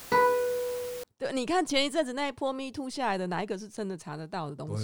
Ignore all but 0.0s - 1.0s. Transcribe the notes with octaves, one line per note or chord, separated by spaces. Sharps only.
B4